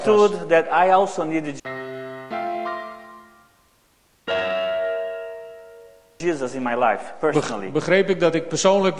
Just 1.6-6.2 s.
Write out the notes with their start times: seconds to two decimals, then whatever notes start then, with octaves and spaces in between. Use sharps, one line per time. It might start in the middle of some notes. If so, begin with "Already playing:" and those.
1.65 C3 E5 A#6 C7
2.31 A3 F4 E5 F5 G5
2.65 C6 D6 F6 A#6
4.28 A#4 C#5 E5